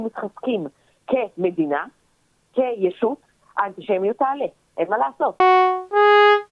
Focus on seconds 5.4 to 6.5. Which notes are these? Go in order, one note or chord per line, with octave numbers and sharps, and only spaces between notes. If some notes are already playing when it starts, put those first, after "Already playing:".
Already playing: F#4
G#4